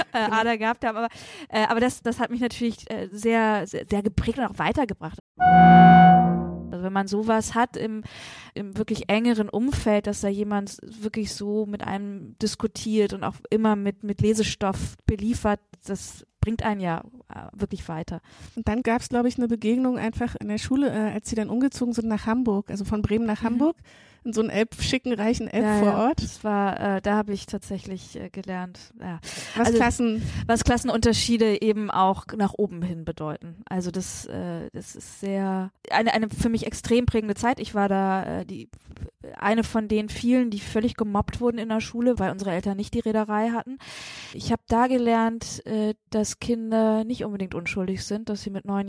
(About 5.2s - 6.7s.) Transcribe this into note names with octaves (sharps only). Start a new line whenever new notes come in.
D#2 F3 F#5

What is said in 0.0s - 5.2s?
Ader gehabt haben. Aber, äh, aber das, das hat mich natürlich äh, sehr, sehr, sehr geprägt und auch weitergebracht.